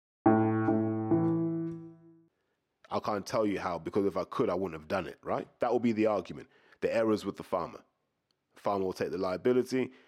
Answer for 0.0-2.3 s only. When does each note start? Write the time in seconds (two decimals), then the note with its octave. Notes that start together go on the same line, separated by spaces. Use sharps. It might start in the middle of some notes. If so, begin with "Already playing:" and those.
0.26 A2
0.68 A2
1.11 E3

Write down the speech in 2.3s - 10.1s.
I can't tell you how because if I could, I wouldn't have done it, right? That will be the argument. The errors with the farmer. Farmer will take the liability.